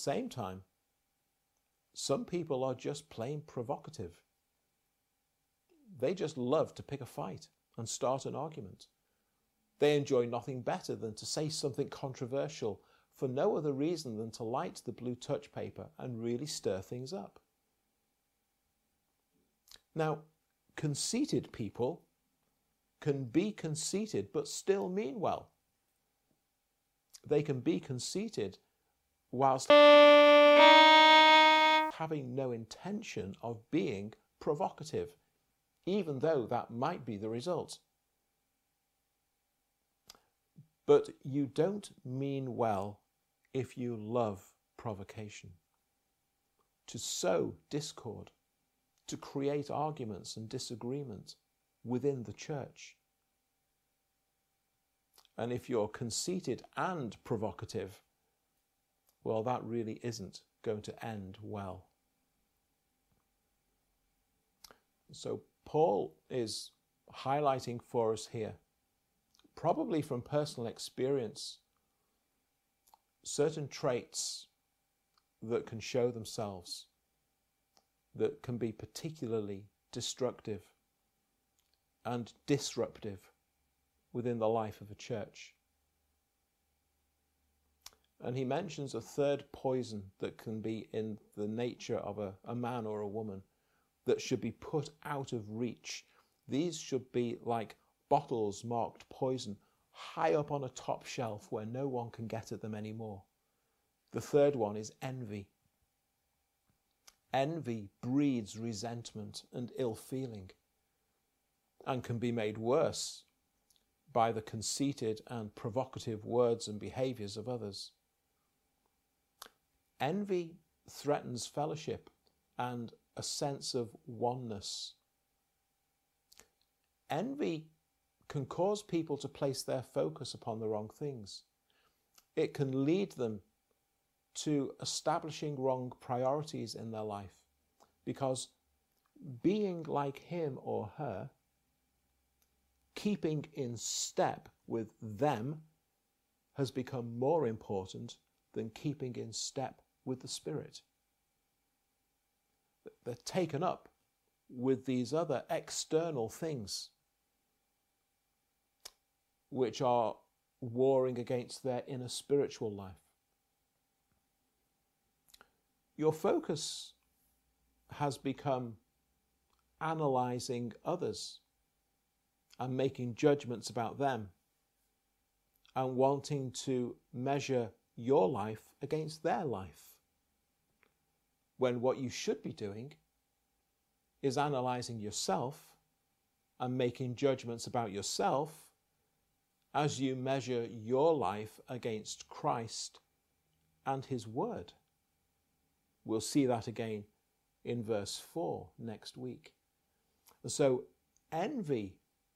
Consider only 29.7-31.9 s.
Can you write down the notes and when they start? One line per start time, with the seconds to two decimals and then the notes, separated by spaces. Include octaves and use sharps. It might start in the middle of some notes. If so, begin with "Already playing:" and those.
Already playing: D4
30.58 D#4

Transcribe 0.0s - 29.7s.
same time, some people are just plain provocative. They just love to pick a fight and start an argument. They enjoy nothing better than to say something controversial for no other reason than to light the blue touch paper and really stir things up. Now, conceited people can be conceited but still mean well. They can be conceited whilst